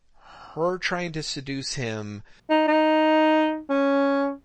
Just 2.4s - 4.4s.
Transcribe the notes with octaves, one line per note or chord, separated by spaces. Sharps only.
D#4
D#4
C#4